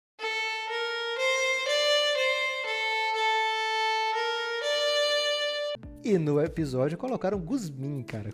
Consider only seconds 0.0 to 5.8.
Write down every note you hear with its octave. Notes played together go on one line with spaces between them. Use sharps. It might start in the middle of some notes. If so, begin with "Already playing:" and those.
A4
A#4
C5
D5
C5
A4
A4
A#4
D5